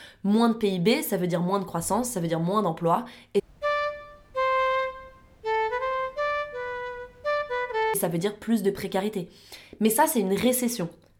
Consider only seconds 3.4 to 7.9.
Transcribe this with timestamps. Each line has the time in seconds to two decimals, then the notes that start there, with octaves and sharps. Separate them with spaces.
3.62 D5
4.35 C5
5.44 A4
5.71 B4
5.80 C5
6.16 D5
6.53 B4
7.24 D5
7.49 B4
7.69 B4
7.73 A4